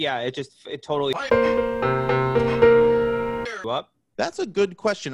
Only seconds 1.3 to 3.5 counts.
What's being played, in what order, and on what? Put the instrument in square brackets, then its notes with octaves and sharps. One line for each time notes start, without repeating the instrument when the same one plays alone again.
[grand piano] A#3 [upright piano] C5
[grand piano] A#3
C3
C3
A#3
[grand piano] A#3 [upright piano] A#4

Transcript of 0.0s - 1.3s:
Yeah, it just it totally